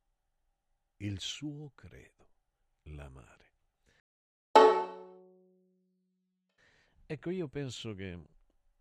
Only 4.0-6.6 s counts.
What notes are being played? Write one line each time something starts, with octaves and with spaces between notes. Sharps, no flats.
F#3 A4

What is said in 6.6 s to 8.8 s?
Ecco, io penso che,